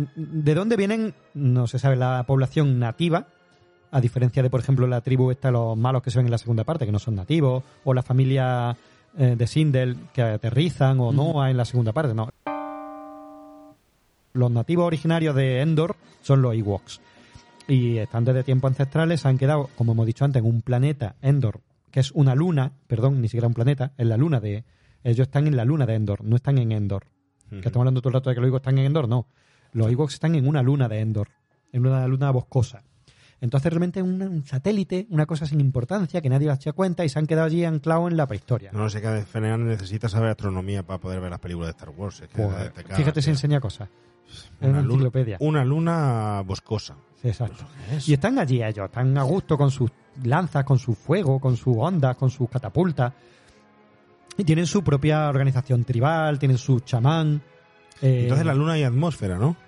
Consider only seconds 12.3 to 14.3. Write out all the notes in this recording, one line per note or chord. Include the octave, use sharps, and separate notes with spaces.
D4 D#5 G5 C6 D6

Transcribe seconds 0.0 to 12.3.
¿de dónde vienen? No se sabe la población nativa, a diferencia de, por ejemplo, la tribu esta, los malos que se ven en la segunda parte, que no son nativos, o la familia eh, de Sindel que aterrizan, o Noah en la segunda parte, no.